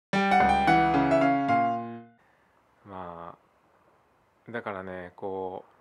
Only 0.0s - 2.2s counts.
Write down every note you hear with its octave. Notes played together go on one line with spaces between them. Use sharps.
G3 G5
F#5
C#2
G5
E3 F#5
C#3
E5
C#4 F5
A#2 F5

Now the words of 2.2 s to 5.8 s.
まあだからねこ